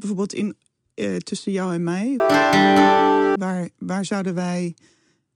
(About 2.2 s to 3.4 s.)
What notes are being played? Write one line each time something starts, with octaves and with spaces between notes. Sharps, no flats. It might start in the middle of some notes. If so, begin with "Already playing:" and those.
Already playing: A3 E4 G4
D4 A4 C5
G3
D4 A4